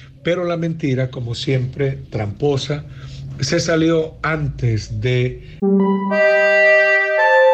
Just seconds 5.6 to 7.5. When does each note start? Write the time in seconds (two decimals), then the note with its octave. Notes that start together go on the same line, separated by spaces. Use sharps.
5.62 G3
5.80 B5
6.11 G4 D#5
7.18 C5 A5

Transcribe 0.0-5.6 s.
pero la mentira, como siempre, tramposa, se salió antes de,